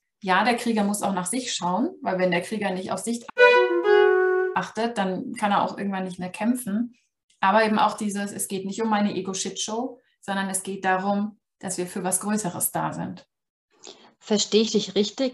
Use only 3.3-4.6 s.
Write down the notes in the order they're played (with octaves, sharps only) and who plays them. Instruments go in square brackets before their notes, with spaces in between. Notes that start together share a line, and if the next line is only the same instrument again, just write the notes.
[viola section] B4 [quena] D5
[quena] F#4
F4
[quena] F#4 [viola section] G#4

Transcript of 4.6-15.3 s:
achtet, dann kann er auch irgendwann nicht mehr kämpfen. Aber eben auch dieses, es geht nicht um eine Ego-Shit-Show, sondern es geht darum, dass wir für was Größeres da sind. Verstehe ich dich richtig?